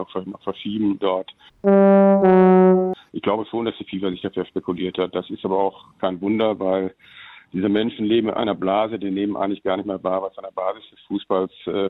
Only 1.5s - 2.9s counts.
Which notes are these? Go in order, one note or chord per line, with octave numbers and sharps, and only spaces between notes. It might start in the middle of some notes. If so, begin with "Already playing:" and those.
G3
F#3